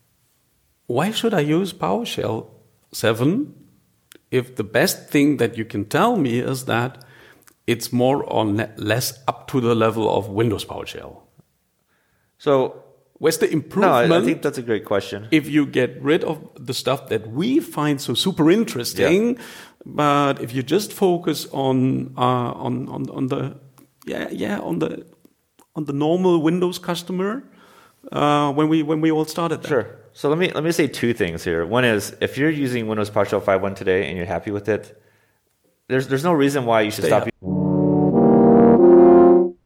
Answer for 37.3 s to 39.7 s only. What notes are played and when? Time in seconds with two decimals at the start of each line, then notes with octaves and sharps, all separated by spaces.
37.44 F#2 D3 F#3
38.11 D#2 C#3 E3 G3 A#3
38.77 F#3 A3 C4 F4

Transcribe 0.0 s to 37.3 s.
Why should I use PowerShell 7 if the best thing that you can tell me is that it's more or less up to the level of Windows PowerShell? So, where's the improvement? No, I think that's a great question. If you get rid of the stuff that we find so super interesting, yeah. but if you just focus on uh, on, on on the yeah yeah on the on the normal Windows customer uh, when we when we all started. That. Sure. So let me let me say two things here. One is if you're using Windows PowerShell 5.1 today and you're happy with it, there's there's no reason why you should Stay stop happy.